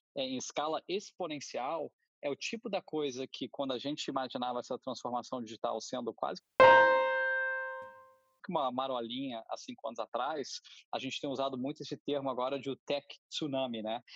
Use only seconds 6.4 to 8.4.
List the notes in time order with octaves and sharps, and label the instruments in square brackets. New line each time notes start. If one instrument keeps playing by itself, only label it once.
[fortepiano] C5 A#5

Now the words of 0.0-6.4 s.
em escala exponencial, é o tipo da coisa que, quando a gente imaginava essa transformação digital sendo quase